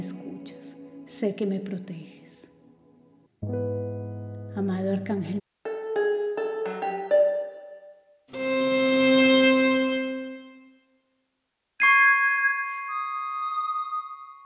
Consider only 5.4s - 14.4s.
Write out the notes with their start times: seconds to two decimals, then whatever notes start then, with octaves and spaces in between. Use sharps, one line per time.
5.65 A4
5.96 G#4
6.37 A4
6.66 F#3
6.82 G4
7.11 D5
8.33 C4 C5
11.80 C#6 G#6 C7 D#7
12.89 D#6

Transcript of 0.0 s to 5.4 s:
escuchas sé que me proteges. Amado Arcángel